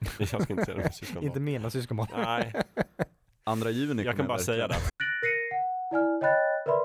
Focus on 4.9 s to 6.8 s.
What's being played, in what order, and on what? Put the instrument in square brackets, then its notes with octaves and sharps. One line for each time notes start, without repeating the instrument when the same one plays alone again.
[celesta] F#6 A6 A#6 D7 F#7
A#4 A#6 C7 C#7 D#7
F#5
E4 D5 G#5 F6
C#5 D#5 G5 B5 F#6 A6
A#4 B4 D5 E5 B5 C6